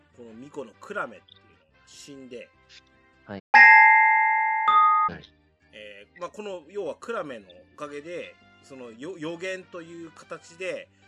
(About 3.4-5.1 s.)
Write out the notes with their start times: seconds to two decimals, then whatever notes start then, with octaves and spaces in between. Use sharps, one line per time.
3.54 G#5 A5 G#6 A#6 C7 E7
4.68 D#6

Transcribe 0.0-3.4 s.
この巫女のクラメっていうのが死んで、はい。